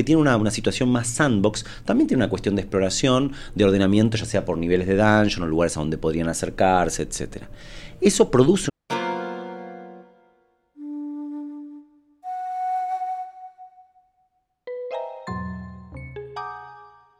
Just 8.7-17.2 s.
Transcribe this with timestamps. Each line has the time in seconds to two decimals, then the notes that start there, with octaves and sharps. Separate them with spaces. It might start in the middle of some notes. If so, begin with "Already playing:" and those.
8.90 F#3 A#3 B3 F4 C5
10.76 D4
12.24 F#5
14.67 B4
14.91 C5 D#5 E5 G5 G#5 A#5
15.27 E2 G#2 B2 F#3 C6 A6
15.92 D2 C3 C#7
16.16 G#4
16.36 F#5 G#5 A#5 D6 D#6 G6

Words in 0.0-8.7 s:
tienen una, una situación más sandbox, también tienen una cuestión de exploración, de ordenamiento, ya sea por niveles de dungeon o lugares a donde podrían acercarse, etc. Eso produce